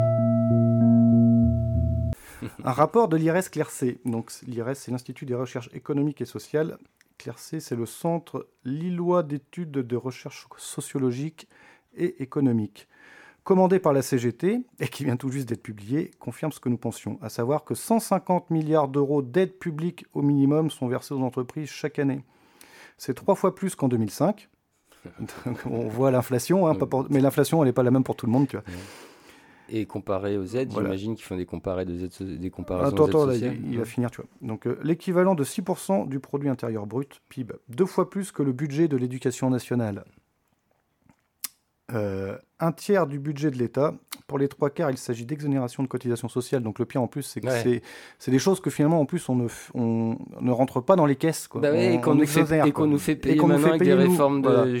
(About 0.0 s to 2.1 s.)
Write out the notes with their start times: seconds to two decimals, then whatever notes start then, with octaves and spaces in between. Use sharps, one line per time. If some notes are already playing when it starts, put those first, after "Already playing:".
Already playing: A#2 E5
0.18 A#3
0.51 A#2
0.81 A#3
1.12 A#2
1.43 E2
1.74 E2